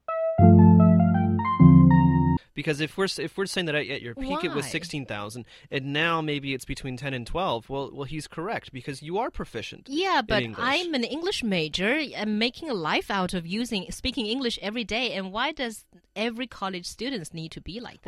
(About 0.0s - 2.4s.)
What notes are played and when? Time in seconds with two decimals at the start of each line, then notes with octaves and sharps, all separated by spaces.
0.08 E5
0.38 G2 F3 A3 F5
0.59 A5
0.80 E5
1.00 F5
1.14 G5
1.39 A#5
1.45 C6
1.59 E2 D3 F3 C4 C6
1.91 A#5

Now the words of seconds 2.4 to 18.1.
because if we're if we're saying that at your peak Why? it was sixteen thousand and now maybe it's between ten and twelve, well, well, he's correct because you are proficient. Yeah, but I'm an English major. I'm making a life out of using speaking English every day, and why does every college students need to be like that?